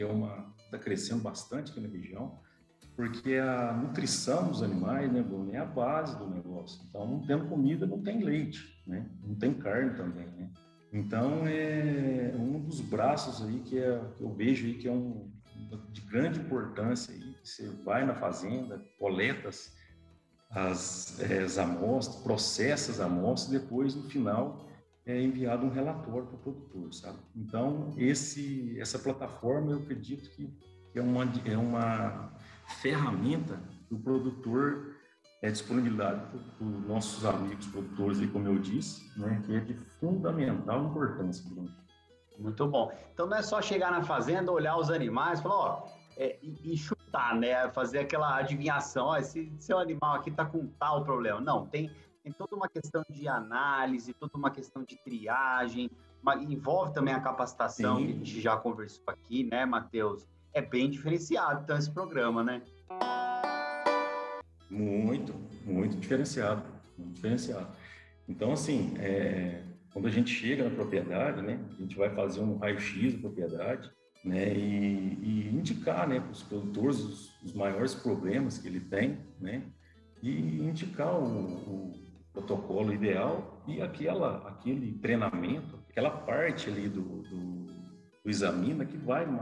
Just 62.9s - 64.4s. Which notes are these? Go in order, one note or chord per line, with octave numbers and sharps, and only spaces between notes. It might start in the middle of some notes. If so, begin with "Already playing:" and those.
Already playing: F#3
B3
D4
D4 B4 D5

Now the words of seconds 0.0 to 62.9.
é uma está crescendo bastante aqui na região, porque a nutrição dos animais, né, Bruno, é a base do negócio. Então, não tendo comida, não tem leite, né? Não tem carne também, né? Então, é um dos braços aí que, é, que eu vejo aí que é um de grande importância aí. Você vai na fazenda, coleta as, as, é, as amostras, processa as amostras, depois, no final, é enviado um relatório para o produtor, sabe? Então, esse, essa plataforma, eu acredito que é uma, é uma ferramenta que o produtor é disponibilidade para os nossos amigos produtores, e como eu disse, né, que é de fundamental importância. Muito bom. Então não é só chegar na fazenda, olhar os animais, falar, ó, é, e, e, chutar, né? Fazer aquela adivinhação, ó, esse seu animal aqui está com tal problema. Não, tem, tem toda uma questão de análise, toda uma questão de triagem, uma, envolve também a capacitação Sim. que a gente já conversou aqui, né, Matheus? É bem diferenciado, então, esse programa, né?